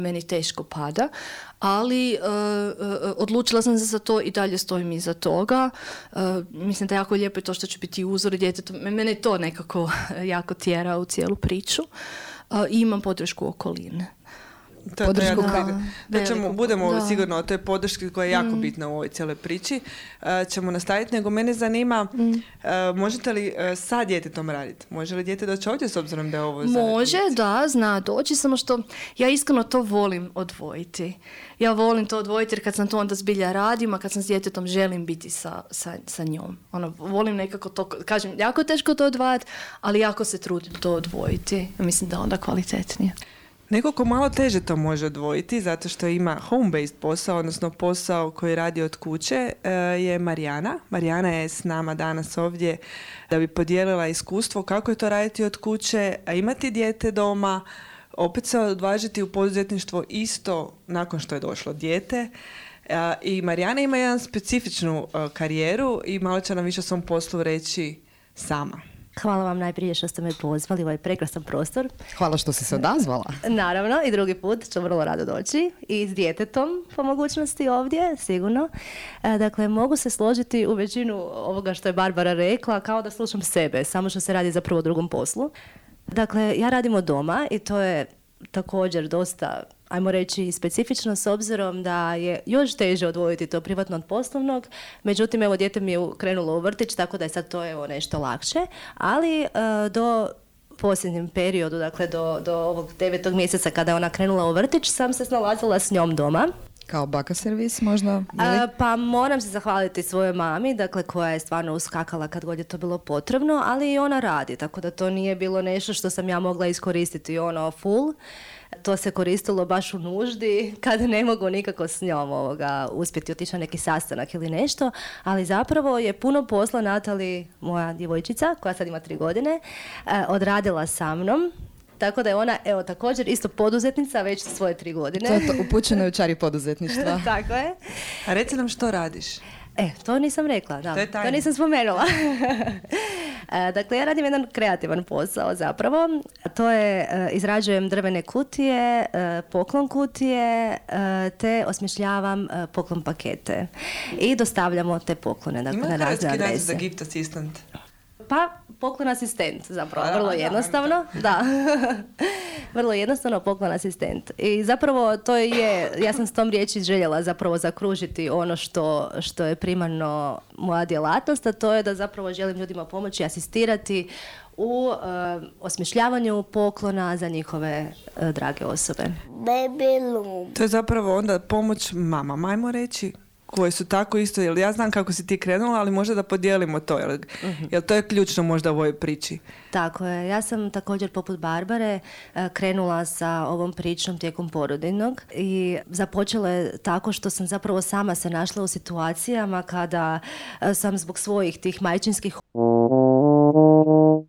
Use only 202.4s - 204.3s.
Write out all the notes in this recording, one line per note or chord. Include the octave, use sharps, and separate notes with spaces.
A#2
C3
D3
D#3
D#3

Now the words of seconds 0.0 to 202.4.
meni teško pada, ali e, e, odlučila sam se za to i dalje stojim iza toga. E, mislim da je jako lijepo i to što ću biti uzor djetetu. Me- Mene to nekako jako tjera u cijelu priču. I imam podršku okoline. To je Podršku Da, bitno. Da ćemo, budemo da. Mm. sigurno o toj podrški koja je jako bitna u ovoj cijeloj priči, e, ćemo nastaviti, nego mene zanima, Mm. e, možete li e, sa djetetom raditi? Može li dijete doći ovdje s obzirom da je ovo Može, da, zna doći, samo što ja iskreno to volim odvojiti. Ja volim to odvojiti jer kad sam to onda zbilja radim, a kad sam s djetetom želim biti sa, sa, sa njom. Ono, volim nekako to, kažem, jako teško to odvajati, ali jako se trudim to odvojiti. Mislim da onda kvalitetnije. Neko ko malo teže to može odvojiti zato što ima home-based posao, odnosno posao koji radi od kuće, e, je Marijana. Marijana je s nama danas ovdje da bi podijelila iskustvo kako je to raditi od kuće, a imati dijete doma, opet se odvažiti u poduzetništvo isto nakon što je došlo dijete. E, I Marijana ima jedan specifičnu e, karijeru i malo će nam više o svom poslu reći sama. Hvala vam najprije što ste me pozvali u ovaj prekrasan prostor. Hvala što si se odazvala. Naravno, i drugi put ću vrlo rado doći i s djetetom po mogućnosti ovdje, sigurno. E, dakle, mogu se složiti u većinu ovoga što je Barbara rekla, kao da slušam sebe, samo što se radi zapravo o drugom poslu. Dakle, ja radim od doma i to je također dosta, ajmo reći, specifično s obzirom da je još teže odvojiti to privatno od poslovnog. Međutim, evo, dijete mi je krenulo u vrtić, tako da je sad to evo nešto lakše. Ali e, do posljednjem periodu, dakle do, do ovog devetog mjeseca kada je ona krenula u vrtić, sam se snalazila s njom doma. Kao baka servis možda? A, pa moram se zahvaliti svojoj mami, dakle koja je stvarno uskakala kad god je to bilo potrebno, ali i ona radi, tako da to nije bilo nešto što sam ja mogla iskoristiti ono full. To se koristilo baš u nuždi, kad ne mogu nikako s njom ovoga, uspjeti otići na neki sastanak ili nešto, ali zapravo je puno posla Natali, moja djevojčica, koja sad ima tri godine, e, odradila sa mnom. Tako da je ona, evo, također isto poduzetnica već svoje tri godine. To je to, upućeno je u čari poduzetništva. Tako je. A reci nam što radiš? E, to nisam rekla, da. To je tajna. nisam spomenula. E, dakle, ja radim jedan kreativan posao zapravo. To je, e, izrađujem drvene kutije, e, poklon kutije, te osmišljavam poklon pakete. I dostavljamo te poklone, dakle, Ima na razne adrese. za gift assistant? Pa, poklon asistent zapravo, vrlo da, jednostavno. Da, vrlo jednostavno poklon asistent. I zapravo to je, ja sam s tom riječi željela zapravo zakružiti ono što, što je primarno moja djelatnost, a to je da zapravo želim ljudima pomoći, asistirati u e, osmišljavanju poklona za njihove e, drage osobe. Baby. To je zapravo onda pomoć mama, ajmo reći, koje su tako isto, jer ja znam kako si ti krenula, ali možda da podijelimo to, jer, jer to je ključno možda u ovoj priči. Tako je. Ja sam također poput Barbare e, krenula sa ovom pričom tijekom porodinog i započela je tako što sam zapravo sama se našla u situacijama kada e, sam zbog svojih tih majčinskih